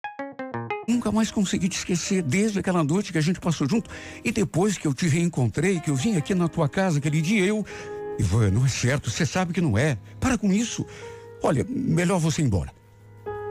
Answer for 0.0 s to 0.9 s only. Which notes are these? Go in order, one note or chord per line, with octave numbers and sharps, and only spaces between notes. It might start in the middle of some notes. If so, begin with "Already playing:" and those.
G#5
C#4
C4
A#2
G#4